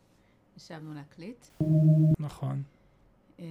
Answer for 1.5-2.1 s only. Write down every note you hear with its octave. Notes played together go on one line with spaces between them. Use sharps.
D#3